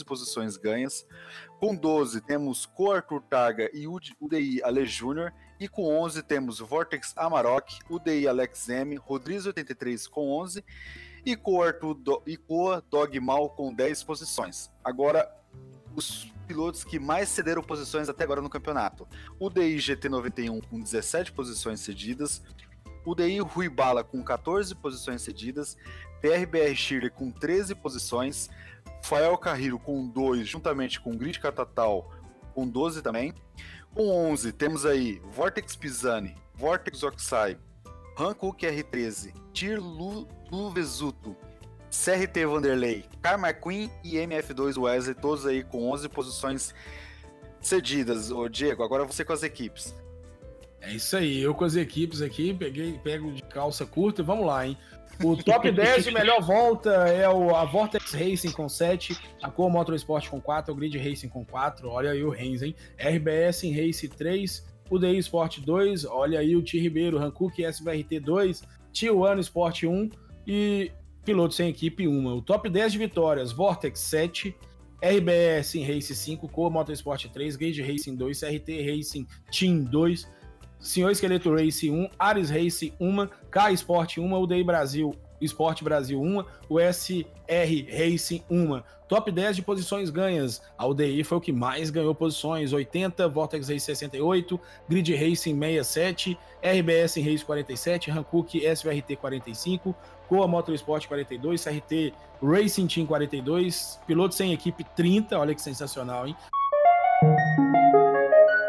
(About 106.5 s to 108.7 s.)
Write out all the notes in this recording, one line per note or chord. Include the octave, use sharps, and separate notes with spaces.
C#6
D5
F5
F#5
D#3
A#6
C#4
F5
G#4
C#5
D#5
F#6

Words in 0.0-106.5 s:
posições ganhas. Com 12 temos Co Arthur Targa e UDI Ale Júnior. E com 11 temos Vortex Amarok, UDI Alex M, Rodrigo 83 com 11 e Co Arthur Do, e Coa Dogmal com 10 posições. Agora, os pilotos que mais cederam posições até agora no campeonato. UDI GT91 com 17 posições cedidas, UDI Rui Bala com 14 posições cedidas, PRBR Shirley com 13 posições, Fael Carriro com 2, juntamente com Grid Catatal com 12 também. Com 11 temos aí Vortex Pisani, Vortex Oxai, Hankook R13, Tir Luvesuto, CRT Vanderlei, Karma Queen e MF2 Wesley, todos aí com 11 posições cedidas. Ô Diego, agora você com as equipes. É isso aí, eu com as equipes aqui, peguei, pego de calça curta e vamos lá, hein? O top 10 de melhor volta é o, a Vortex Racing com 7, a Core Motorsport com 4, o Grid Racing com 4, olha aí o Reigns, hein? RBS em Race 3, o DI Sport 2, olha aí o Ti Ribeiro, Hankook SBRT 2, T1 Sport 1 e piloto sem equipe 1. O top 10 de vitórias, Vortex 7, RBS em Race 5, Core Motorsport 3, Grid Racing 2, CRT Racing Team 2, Senhor Esqueleto Race 1, Ares Race 1, K Sport 1, UDI Brasil Sport Brasil 1, o SR Racing 1. Top 10 de posições ganhas. A UDI foi o que mais ganhou posições: 80, Vortex Race 68, Grid Racing 67, RBS Race 47, Hankook SVRT 45, Coa Motorsport 42, CRT Racing Team 42, piloto sem equipe 30, olha que sensacional, hein?